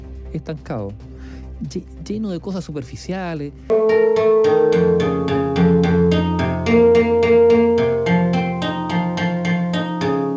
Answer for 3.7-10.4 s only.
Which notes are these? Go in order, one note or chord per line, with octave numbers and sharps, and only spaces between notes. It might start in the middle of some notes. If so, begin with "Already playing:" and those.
Already playing: A3
A#4
A3
D#3
F2
C#3
C#3
F2
F2
D#4
C3
A#3
A#3
A#3
A#3
C3
F3
C4
D#4
F3
F3
F3
D#4
C#3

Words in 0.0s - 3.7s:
estancado lleno de cosas superficiales.